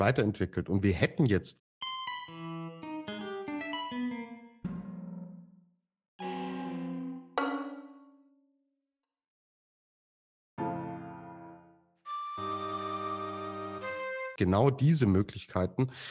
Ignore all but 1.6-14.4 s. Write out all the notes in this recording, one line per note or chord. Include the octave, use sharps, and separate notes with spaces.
C6
B5
E3
D#4
G#3
G4
D4
E5
B5
B3
A#3
F3 G3 A#3
F#3 C4 B4 G#5
F3
C#4 D4
F2 A2 C#3 F4 A5
D6
G2 D#4
C5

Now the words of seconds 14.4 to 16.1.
genau diese Möglichkeiten.